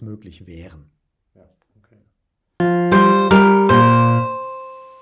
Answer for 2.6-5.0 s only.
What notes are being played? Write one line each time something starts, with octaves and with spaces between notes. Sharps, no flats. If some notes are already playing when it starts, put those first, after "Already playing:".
Already playing: F3 F4
G3 C5
G3 A#4
A#2 C5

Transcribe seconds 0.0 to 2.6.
möglich wären. Ja, okay.